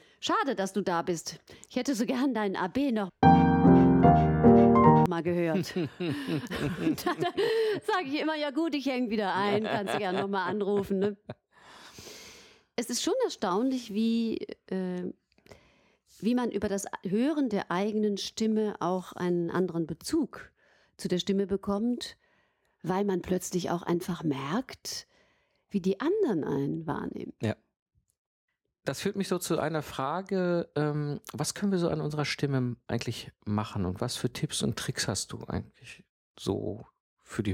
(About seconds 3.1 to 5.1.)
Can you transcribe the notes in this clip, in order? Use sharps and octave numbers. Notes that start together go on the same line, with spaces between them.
F2 D#3 A#3 G5
C2 C3 F3
D#2 D#3 A#3 F5
A#2 G3 A#3
C6
D#3 A#3 A#5